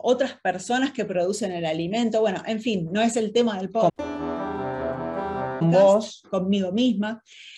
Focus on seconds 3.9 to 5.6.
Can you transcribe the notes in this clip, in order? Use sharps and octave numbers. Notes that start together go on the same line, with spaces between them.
E2 D4
E2
G3
C3
E2
E2
G3
C3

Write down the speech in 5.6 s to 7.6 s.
con vos. conmigo misma.